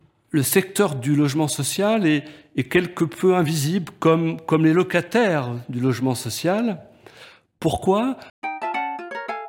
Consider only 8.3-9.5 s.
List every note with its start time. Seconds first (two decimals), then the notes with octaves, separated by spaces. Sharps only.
8.43 D#4 G5
8.62 F4 E5 A5
8.74 C#4 D5 F#5 A5
8.99 F4
9.11 A#4 C#5
9.28 A4 F5 G#5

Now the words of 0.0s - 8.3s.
le secteur du logement social est, est quelque peu invisible comme, comme les locataires du logement social. Pourquoi?